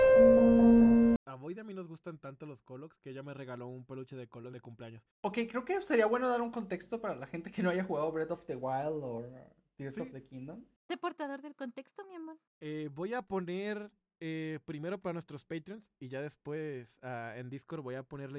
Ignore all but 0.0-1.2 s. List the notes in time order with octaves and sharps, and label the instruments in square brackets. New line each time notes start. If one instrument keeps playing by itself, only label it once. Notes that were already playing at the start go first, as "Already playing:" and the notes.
Already playing: [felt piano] C5 D5
[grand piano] A#3
A#3
A#3
A#3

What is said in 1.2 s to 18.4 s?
A Void a mí nos gustan tanto los Colox que ella me regaló un peluche de Colox de cumpleaños. Ok, creo que sería bueno dar un contexto para la gente que no haya jugado Breath of the Wild o Tears Sí. of the Kingdom. Sé portador del contexto, mi amor. Eh, voy a poner eh, primero para nuestros patrons y ya después ah, en Discord voy a poner la